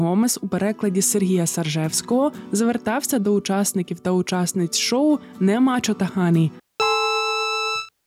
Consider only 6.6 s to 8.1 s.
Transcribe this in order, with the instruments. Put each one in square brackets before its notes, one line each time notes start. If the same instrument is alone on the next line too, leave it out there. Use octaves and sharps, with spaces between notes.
[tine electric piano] A4 G#5 C6 [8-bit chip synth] E6